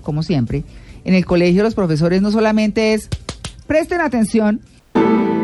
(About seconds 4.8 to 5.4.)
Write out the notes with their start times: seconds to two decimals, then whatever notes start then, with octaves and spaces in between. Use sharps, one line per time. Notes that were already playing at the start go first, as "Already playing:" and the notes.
4.95 A2 E3 G3 B3 A4